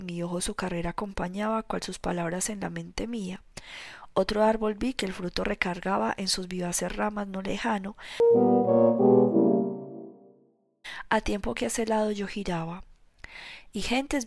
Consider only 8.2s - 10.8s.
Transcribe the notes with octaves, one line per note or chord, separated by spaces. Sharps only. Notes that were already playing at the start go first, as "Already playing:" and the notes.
Already playing: A#4
A#2 G3 B3
A#2 A#3 C#5
B2 G#3 B3 G4
C#3 G3 A#3 E4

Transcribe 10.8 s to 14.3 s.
a tiempo que a ese lado yo giraba. Y gentes